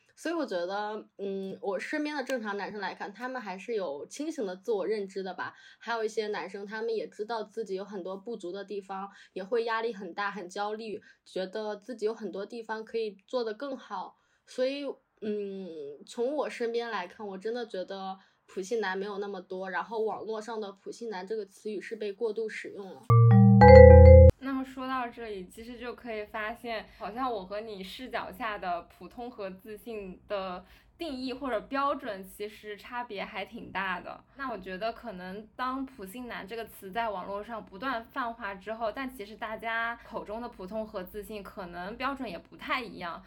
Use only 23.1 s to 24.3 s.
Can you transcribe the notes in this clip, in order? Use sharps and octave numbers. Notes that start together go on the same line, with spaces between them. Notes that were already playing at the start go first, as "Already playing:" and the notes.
Already playing: A#2
G3
E2 B4
C5
B4
E2
C5